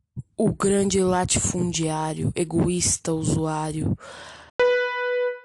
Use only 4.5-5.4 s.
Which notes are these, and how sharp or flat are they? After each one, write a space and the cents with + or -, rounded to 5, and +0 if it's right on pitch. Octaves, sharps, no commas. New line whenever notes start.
B4 -5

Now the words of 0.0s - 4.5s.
O grande latifundiário, egoísta usuário